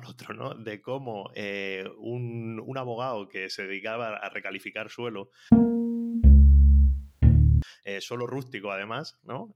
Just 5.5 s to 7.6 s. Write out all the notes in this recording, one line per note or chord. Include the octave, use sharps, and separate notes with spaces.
A#3
C#2
D1